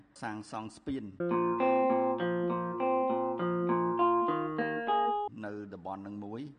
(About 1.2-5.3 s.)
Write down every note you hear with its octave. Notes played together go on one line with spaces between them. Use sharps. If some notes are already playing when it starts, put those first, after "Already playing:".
Already playing: F3
A#2
C4
A#2
F3
A#2
C4
A#2
F3
A#2
F4
D#3
A#3
G#4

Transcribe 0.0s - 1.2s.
សាងសង់ស្ពាន